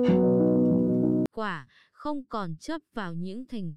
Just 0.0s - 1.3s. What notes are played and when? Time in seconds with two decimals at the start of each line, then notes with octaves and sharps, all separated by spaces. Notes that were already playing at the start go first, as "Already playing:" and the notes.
Already playing: B3
0.08 F#3
0.23 B2
0.39 D#4
0.55 B3
0.71 F#3
0.87 B2
1.02 D#4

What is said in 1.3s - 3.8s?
quả, không còn chấp vào những thành